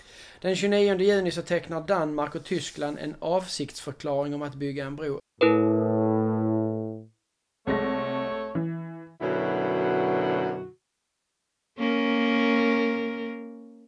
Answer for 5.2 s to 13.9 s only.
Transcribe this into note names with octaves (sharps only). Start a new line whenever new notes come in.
A2 E4 A#4 B4
C2 G#3 A3 C#5 A#6
E3
F#2 B2 D3 F#3 E4 F#4
A#3 C#4 A#4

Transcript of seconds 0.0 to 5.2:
Den 29 juni så tecknar Danmark och Tyskland en avsiktsförklaring om att bygga en bro